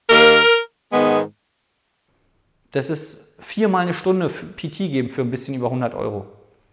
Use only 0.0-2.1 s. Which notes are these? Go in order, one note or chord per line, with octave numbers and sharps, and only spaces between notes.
D#2 D#3 A#3 A#4
G#2 D#3 G#3 B3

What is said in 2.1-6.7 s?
Das ist viermal eine Stunde PT geben für ein bisschen über 100 Euro.